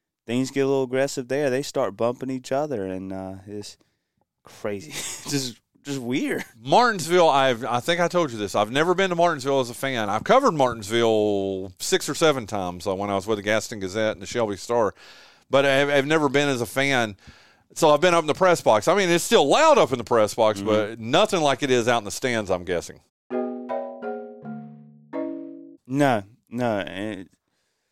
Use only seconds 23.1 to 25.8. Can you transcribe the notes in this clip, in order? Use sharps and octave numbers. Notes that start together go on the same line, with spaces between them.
B3 F#4 G#4 B4 D#5 G5
A#4 C#5 D#5 E5 G5 B5
A#3 G#4 C5 D5 F#5
D3 A3
C#4 E4 B4 D5 D#5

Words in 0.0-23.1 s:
things get a little aggressive there. They start bumping each other, and uh, it's crazy, just just weird. Martinsville, I've I think I told you this. I've never been to Martinsville as a fan. I've covered Martinsville six or seven times uh, when I was with the Gaston Gazette and the Shelby Star, but I've, I've never been as a fan. So I've been up in the press box. I mean, it's still loud up in the press box, but nothing like it is out in the stands. I'm guessing.